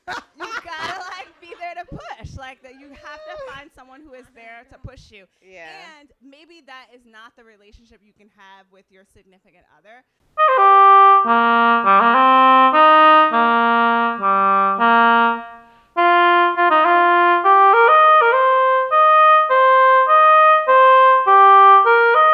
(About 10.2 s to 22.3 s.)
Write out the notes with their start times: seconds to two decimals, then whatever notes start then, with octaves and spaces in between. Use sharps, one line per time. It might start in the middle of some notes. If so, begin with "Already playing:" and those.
10.39 D#5
10.49 C5
10.58 G4
11.27 A#3
11.85 G3
12.01 A#3
12.15 C4
12.74 D#4
13.33 A#3
14.21 G3
14.79 A#3
15.97 F4
16.57 F4
16.70 D#4
16.85 F4
17.45 G4
17.74 A#4
17.89 D#5
18.22 A#4
18.32 C5
18.92 D#5
19.50 C5
20.09 D#5
20.68 C5
21.27 G4
21.86 A#4
22.15 D#5